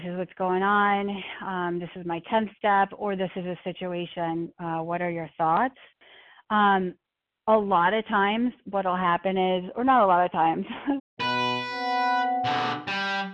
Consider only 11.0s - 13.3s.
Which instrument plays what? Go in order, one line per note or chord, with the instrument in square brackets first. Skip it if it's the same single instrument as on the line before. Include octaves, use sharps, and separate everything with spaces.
[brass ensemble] B2 [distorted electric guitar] B4
[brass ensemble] B3 C4 F#5
[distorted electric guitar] B2 D3
G3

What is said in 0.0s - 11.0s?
is what's going on. Um, this is my 10th step, or this is a situation. Uh, what are your thoughts? Um, a lot of times, what'll happen is, or not a lot of times,